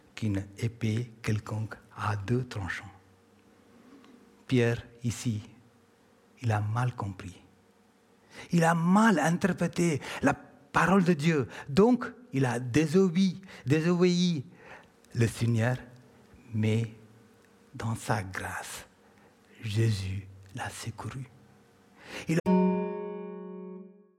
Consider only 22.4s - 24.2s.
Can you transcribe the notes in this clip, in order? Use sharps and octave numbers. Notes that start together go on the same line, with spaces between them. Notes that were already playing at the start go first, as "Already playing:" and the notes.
F#3 G#3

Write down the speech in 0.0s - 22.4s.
qu'une épée quelconque à deux tranchants. Pierre, ici, il a mal compris. Il a mal interprété la parole de Dieu. Donc, il a désobéi, désobéi le Seigneur, mais dans sa grâce, Jésus l'a secouru. Il